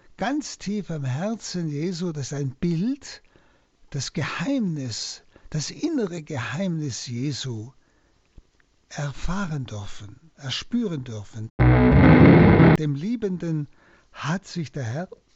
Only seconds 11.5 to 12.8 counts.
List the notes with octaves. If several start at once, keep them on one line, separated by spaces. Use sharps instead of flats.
B1
C#2 F#2
D1 E2 D#3 C4
G#2 C#3 E3 F3
G#1 F2
C3 E3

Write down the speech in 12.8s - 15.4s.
Dem Liebenden hat sich der Herr